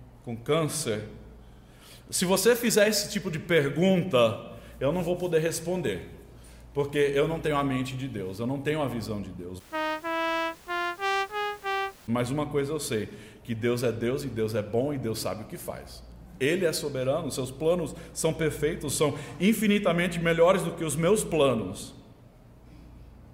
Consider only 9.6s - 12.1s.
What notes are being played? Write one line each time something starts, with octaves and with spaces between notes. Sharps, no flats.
D#4
E4
F4
G4
G#4
G4